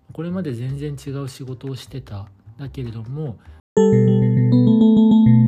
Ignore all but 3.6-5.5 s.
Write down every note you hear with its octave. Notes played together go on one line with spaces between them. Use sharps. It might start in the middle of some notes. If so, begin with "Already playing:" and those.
G3 A4
B2
G3
B2
B2
B3
A3
A3
A3
A3
B2